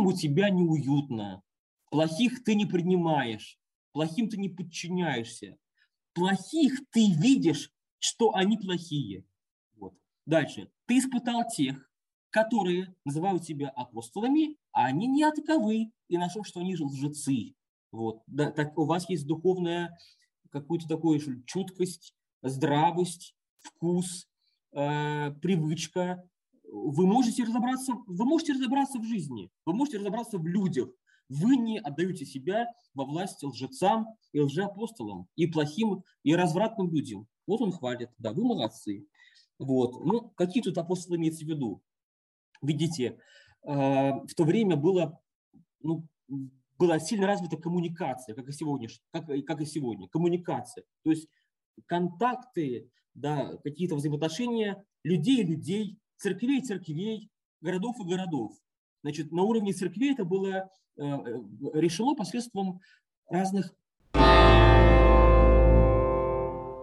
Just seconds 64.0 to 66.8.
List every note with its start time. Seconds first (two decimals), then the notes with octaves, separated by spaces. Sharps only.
64.14 A1 G2 C3 F3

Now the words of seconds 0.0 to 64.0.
у тебя неуютно, плохих ты не принимаешь, плохим ты не подчиняешься. Плохих ты видишь, что они плохие. Вот. Дальше. Ты испытал тех, которые называют себя апостолами, а они не таковы, и нашел, что они же лжецы. Вот. Да, так, у вас есть духовная какую-то такую чуткость, здравость, вкус, э, привычка, вы можете разобраться, вы можете разобраться в жизни, вы можете разобраться в людях. Вы не отдаете себя во власть лжецам и лжеапостолам, и плохим, и развратным людям. Вот он хвалит, да, вы молодцы. Вот. Ну, какие тут апостолы имеется в виду? Видите, э, в то время было ну, была сильно развита коммуникация, как и сегодня, как, как и сегодня, коммуникация. То есть контакты, да, какие-то взаимоотношения людей и людей, церквей и церквей, городов и городов. Значит, на уровне церквей это было э, э, решено посредством разных